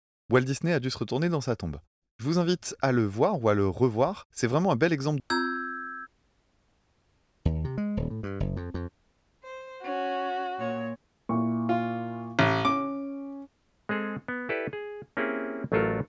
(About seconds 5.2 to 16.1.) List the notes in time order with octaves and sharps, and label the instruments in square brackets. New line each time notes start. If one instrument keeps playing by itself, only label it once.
[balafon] C4 F4 A#5 [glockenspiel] E6 G6 G#6
[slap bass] D#2
C3
G#3
D#1
A2
G2
F#1
F2
F2
[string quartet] C5
[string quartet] C#4 [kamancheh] F#4
[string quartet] A#2 C#5
[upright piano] A#2 E4 C#6
[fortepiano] F4
A1
[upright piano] C#4 [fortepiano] D6
[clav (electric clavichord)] G#3 C4 G#4 A4
B3
E4 G4 A4 B4 D5
G#4
A#3 C4 C#4 E4 G4 G#4
A1 F#3 A3 F4 A4 A#4